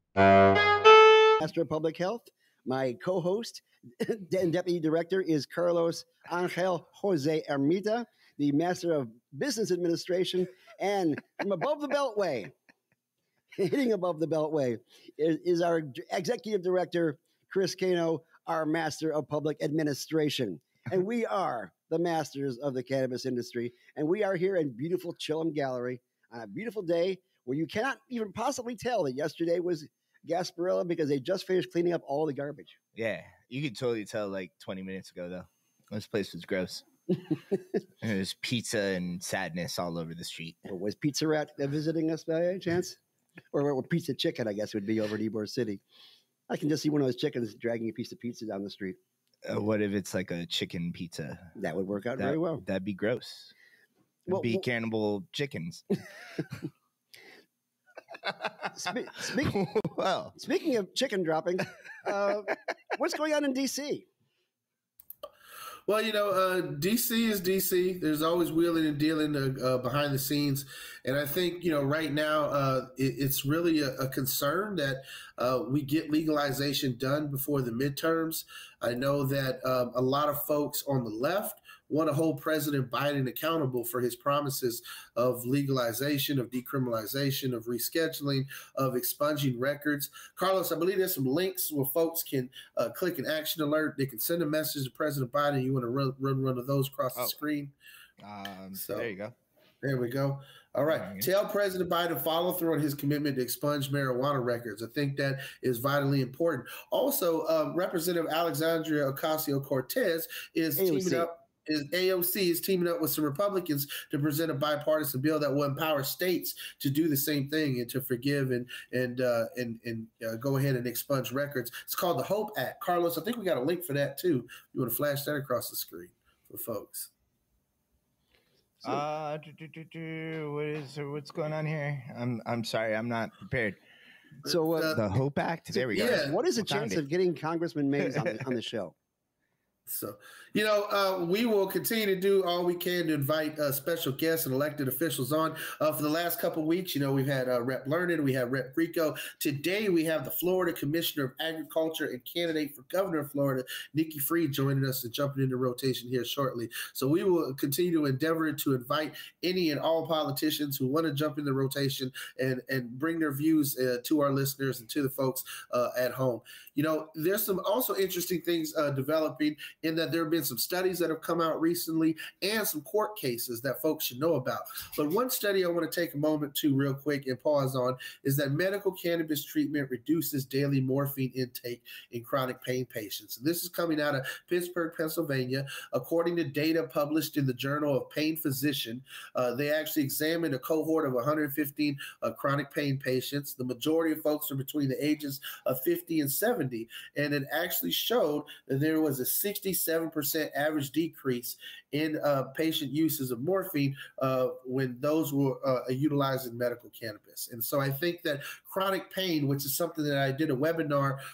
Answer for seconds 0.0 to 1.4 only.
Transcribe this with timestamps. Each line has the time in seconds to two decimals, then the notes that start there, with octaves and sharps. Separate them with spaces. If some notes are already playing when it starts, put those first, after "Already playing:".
0.17 G2
0.56 G#4
0.85 A4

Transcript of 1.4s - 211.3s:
master of public health. My co host and deputy director is Carlos Angel Jose Ermita, the master of business administration. And from above the beltway, hitting above the beltway, is, is our executive director, Chris Cano, our master of public administration. And we are the masters of the cannabis industry. And we are here in beautiful Chillum Gallery on a beautiful day where you cannot even possibly tell that yesterday was Gasparilla because they just finished cleaning up all the garbage. Yeah, you could totally tell like 20 minutes ago though. This place was gross. There's pizza and sadness all over the street. Was Pizza Rat visiting us by any chance? Or, a piece of Chicken, I guess, would be over in Ybor City. I can just see one of those chickens dragging a piece of pizza down the street. Uh, what if it's like a chicken pizza? That would work out That, very well. That'd be gross. It'd Well, be well- cannibal chickens. Spe- speak, well, Speaking of chicken dropping, uh, what's going on in DC? Well, you know, uh, DC is DC. There's always wheeling and dealing uh, uh, behind the scenes, and I think you know right now uh, it, it's really a, a concern that uh, we get legalization done before the midterms. I know that um, a lot of folks on the left want to hold President Biden accountable for his promises of legalization, of decriminalization, of rescheduling, of expunging records. Carlos, I believe there's some links where folks can uh, click an action alert. They can send a message to President Biden. You want to run run one of those across the Oh. screen. um, So- there you go. There we go. All right. Alright. Tell President Biden follow through on his commitment to expunge marijuana records. I think that is vitally important. Also, um, Representative Alexandria Ocasio Cortez is AOC. teaming up. Is AOC is teaming up with some Republicans to present a bipartisan bill that will empower states to do the same thing and to forgive and and uh, and and uh, go ahead and expunge records. It's called the Hope Act. Carlos, I think we got a link for that too. You want to flash that across the screen for folks. So- Uh, do, do, do, do, what is what's going on here? I'm I'm sorry, I'm not prepared. So, uh, Uh, The Hope Act. There we go. yeah. what is the chance of getting Congressman Mace on the, on the show? So, you know, uh, we will continue to do all we can to invite uh, special guests and elected officials on. Uh, for the last couple weeks, you know, we've had uh, Rep. Learned, we have Rep. Rico. Today, we have the Florida Commissioner of Agriculture and candidate for governor of Florida, Nikki Fried, joining us and jumping into rotation here shortly. So, we will continue to endeavor to invite any and all politicians who want to jump in the rotation and and bring their views uh, to our listeners and to the folks uh, at home. You know, there's some also interesting things developing in that there have been some studies that have come out recently and some court cases that folks should know about. But one study I want to take a moment to real quick and pause on is that medical cannabis treatment reduces daily morphine intake in chronic pain patients. And this is coming out of Pittsburgh, Pennsylvania. According to data published in the Journal of Pain Physician, uh, they actually examined a cohort of 115 uh, chronic pain patients. The majority of folks are between the ages of 50 and 70. And it actually showed that there was a 67% average decrease in uh, patient uses of morphine uh, when those were uh, utilized in medical cannabis. And so I think that chronic pain, which is something that I did a webinar